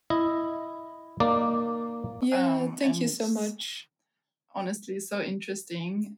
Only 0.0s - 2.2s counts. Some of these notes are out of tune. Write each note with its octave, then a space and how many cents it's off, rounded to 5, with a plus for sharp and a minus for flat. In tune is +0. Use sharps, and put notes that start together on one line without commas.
E4 +0 D#5 +0
A#3 +0 D#4 -20 D5 +0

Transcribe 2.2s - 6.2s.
Yeah, um, thank you so much. Honestly, so interesting.